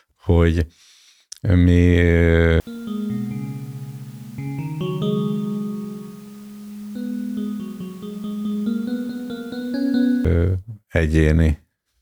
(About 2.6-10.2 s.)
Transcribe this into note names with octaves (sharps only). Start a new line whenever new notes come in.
A#3
G#3
B2
C#3
C#3
D#3
F#3
G#3
B3
G#3
F#3
F#3
G#3
G#3
G#3
A#3
B3
B3
A#3
B3
C#4
B3